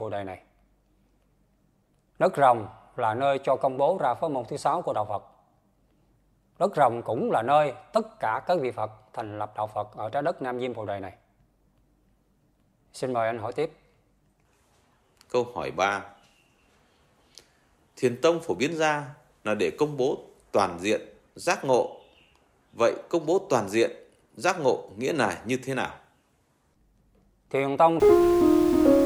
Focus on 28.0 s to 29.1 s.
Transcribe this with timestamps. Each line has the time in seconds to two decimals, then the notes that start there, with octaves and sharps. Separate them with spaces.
28.02 G#4
28.09 F4
28.41 D#4
28.73 D#4
28.85 C#4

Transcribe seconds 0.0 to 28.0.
Phù Đề này. Đất rồng là nơi cho công bố ra pháp môn thứ sáu của đạo Phật. Đất rồng cũng là nơi tất cả các vị Phật thành lập đạo Phật ở trái đất Nam Diêm Phù Đề này. Xin mời anh hỏi tiếp. Câu hỏi 3 Thiền Tông phổ biến ra là để công bố toàn diện giác ngộ. Vậy công bố toàn diện giác ngộ nghĩa là như thế nào? Thiền Tông